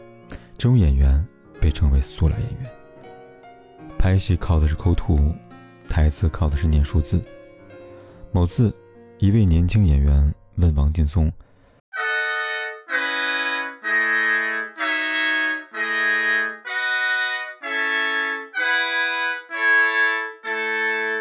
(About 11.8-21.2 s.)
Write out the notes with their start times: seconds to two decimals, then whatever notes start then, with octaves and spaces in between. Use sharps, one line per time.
11.94 F#4 A4 D#5 F#5
12.89 C#4 E4 B4 D#5 F#5
13.83 A3 E4 G#4 D#5
14.78 D#4 F#4 C#5 E5
15.72 A3 E4 G#4 D#5
16.66 F#4 B4 D#5 F#5
17.62 C#4 E4 A4 C#5 E5
18.55 E4 G#4 B4 F#5
19.49 E4 A4 C#5
20.44 A3 E4 A4